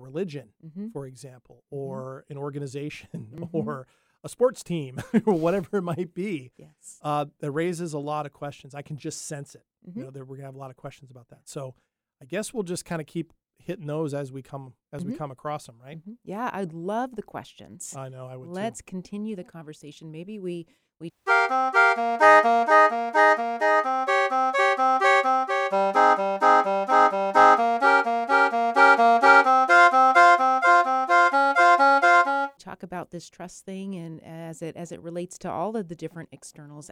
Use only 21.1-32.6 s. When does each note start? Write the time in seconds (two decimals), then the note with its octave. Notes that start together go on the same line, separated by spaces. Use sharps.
21.27 G4 A#4 F5
21.50 C4
21.73 G4 A#4 F5
21.97 A#3
22.20 D#4 G#4 D#5
22.44 A#3
22.67 D#4 G#4 D#5
22.90 A#3
23.14 D#4 G#4 D#5
23.38 A#3
23.60 D#4 G#4 D#5
23.85 C4
24.07 G4 C#5
24.31 C4
24.54 C#5
24.59 G4
24.78 C4
25.00 G4 C#5
25.24 C4
25.48 G4 C#5
25.71 G3
25.94 C4 D#4 G#4
26.17 G3
26.41 C4 D#4 G#4
26.65 G3
26.88 C4 D#4 G#4
27.11 G3
27.35 C4 D#4 G#4
27.58 A#3
27.81 C#4 G4 A#4
28.05 A#3
28.28 C#4 G4 A#4
28.52 A#3
28.76 C#4 G4 A#4
28.98 A#3
29.22 C#4 G4 A#4
29.45 C4
29.68 F4 C5 F5
29.92 C4
30.15 F4 C5 F5
30.39 C4
30.62 F4 C5 F5
30.85 C4
31.08 F4 C5 F5
31.32 C#4
31.55 F4 C5 F5
31.79 C#4
32.02 F4 C5 F5
32.26 C#4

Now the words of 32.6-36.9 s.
talk about this trust thing and as it as it relates to all of the different externals